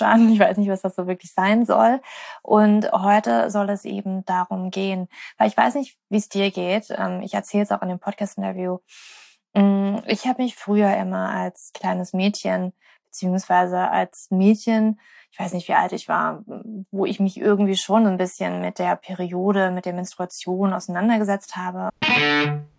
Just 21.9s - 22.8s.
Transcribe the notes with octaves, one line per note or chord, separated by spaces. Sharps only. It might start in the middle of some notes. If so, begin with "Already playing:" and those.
D#4
B3
D3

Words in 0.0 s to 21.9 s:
an, ich weiß nicht, was das so wirklich sein soll. Und heute soll es eben darum gehen, weil ich weiß nicht, wie es dir geht. Ähm, ich erzähle es auch in dem Podcast-Interview. Mm, ich habe mich früher immer als kleines Mädchen beziehungsweise als Mädchen ich weiß nicht, wie alt ich war, wo ich mich irgendwie schon ein bisschen mit der Periode, mit der Menstruation auseinandergesetzt habe